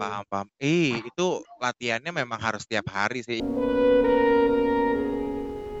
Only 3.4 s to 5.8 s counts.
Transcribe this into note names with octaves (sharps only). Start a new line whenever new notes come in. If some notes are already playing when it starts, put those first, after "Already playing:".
Already playing: B2 A#3 C#4
B4
A#4
A#4
G#4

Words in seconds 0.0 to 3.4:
paham, paham. Ih, itu latihannya memang harus tiap hari sih.